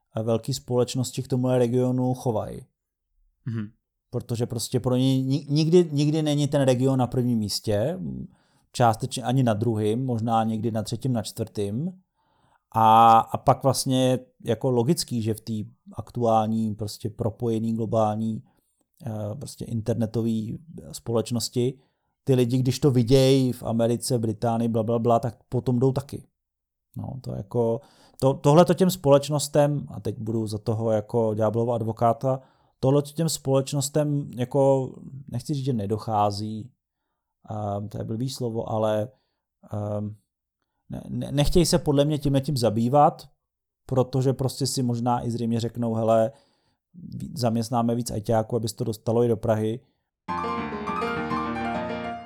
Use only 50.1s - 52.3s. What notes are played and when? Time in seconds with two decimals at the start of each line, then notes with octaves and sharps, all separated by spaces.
50.28 F2 C6
50.38 D6
50.44 A#3 C6
50.58 D2
50.72 G#3
50.87 F2 D6
50.96 D#6
51.01 A#3
51.07 F6
51.16 D#2
51.30 D#2 C6
51.36 D6
51.46 A#2
51.55 G5
51.61 A#2 F5
51.74 F2 D#5
51.89 A#3
52.04 F5